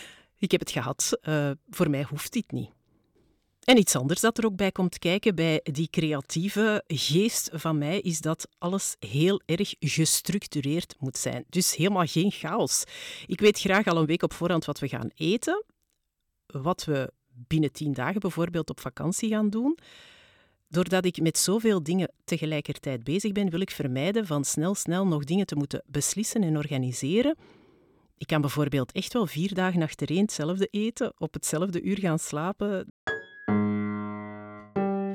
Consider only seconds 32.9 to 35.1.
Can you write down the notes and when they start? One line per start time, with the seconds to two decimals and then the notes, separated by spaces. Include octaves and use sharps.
33.07 G#6
33.48 G#2
34.76 G3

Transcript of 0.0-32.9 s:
Ik heb het gehad, uh, voor mij hoeft dit niet. En iets anders dat er ook bij komt kijken bij die creatieve geest van mij, is dat alles heel erg gestructureerd moet zijn. Dus helemaal geen chaos. Ik weet graag al een week op voorhand wat we gaan eten, wat we binnen tien dagen bijvoorbeeld op vakantie gaan doen. Doordat ik met zoveel dingen tegelijkertijd bezig ben, wil ik vermijden van snel, snel nog dingen te moeten beslissen en organiseren. Ik kan bijvoorbeeld echt wel vier dagen achtereen hetzelfde eten, op hetzelfde uur gaan slapen,